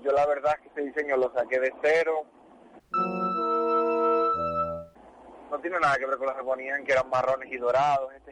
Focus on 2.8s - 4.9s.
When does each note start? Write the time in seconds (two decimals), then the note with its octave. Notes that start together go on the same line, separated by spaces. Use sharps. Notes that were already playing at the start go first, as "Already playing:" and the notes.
2.94 F3 F#3 A#3 E6
3.35 A#3 E4 A#4
4.36 E2 D5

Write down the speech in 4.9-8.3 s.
no tiene nada que ver con los que ponían que eran marrones y dorados, este